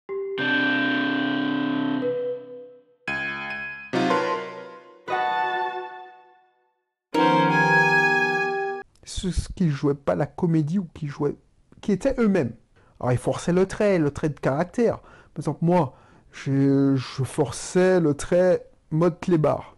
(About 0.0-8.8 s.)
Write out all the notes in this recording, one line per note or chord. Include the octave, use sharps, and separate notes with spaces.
G4
C3 D4 G6
B4
C#2 G#6 D#7
D#7
C3 F#3 D#4 F4
A#4 B4 C#5 A5 C6
F#4 B4 D#5 F#5 A5
D#3 F3 B3 C#4 A#4 C5
G4 G#5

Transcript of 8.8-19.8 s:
Ceux qui jouaient pas la comédie ou qui jouaient, qui étaient eux-mêmes. Alors ils forçaient le trait, le trait de caractère. Par exemple, moi, je forçais le trait mode clébard.